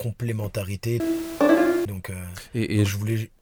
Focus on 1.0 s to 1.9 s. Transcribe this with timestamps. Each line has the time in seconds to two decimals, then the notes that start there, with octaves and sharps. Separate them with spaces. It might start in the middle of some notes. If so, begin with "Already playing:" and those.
Already playing: E4
1.41 D4
1.49 E4
1.57 F4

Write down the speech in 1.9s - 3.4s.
Donc, euh, Et, et donc je voulais.